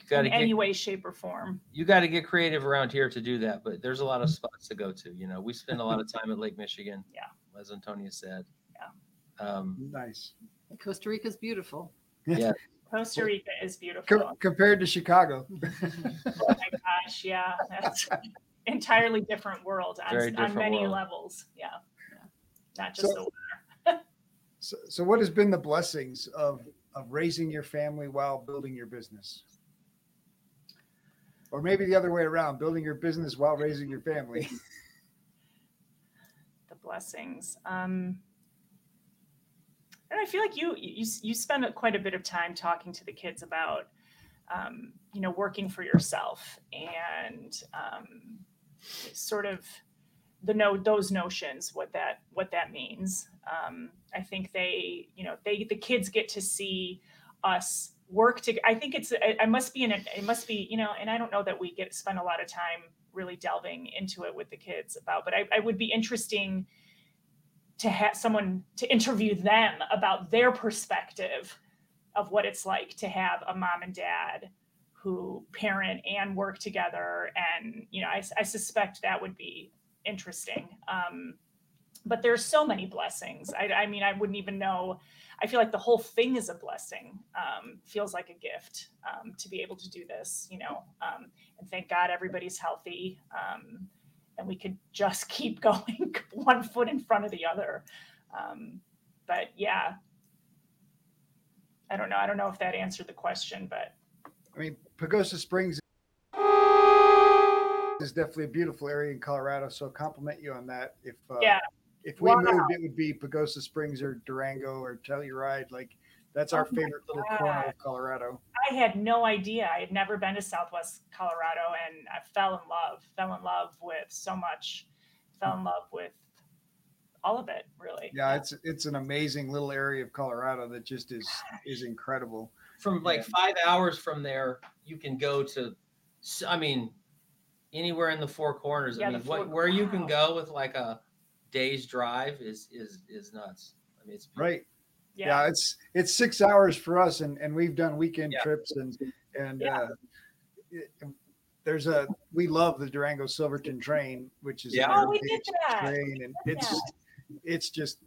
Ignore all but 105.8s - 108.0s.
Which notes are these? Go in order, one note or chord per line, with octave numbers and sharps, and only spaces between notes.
G4 G#4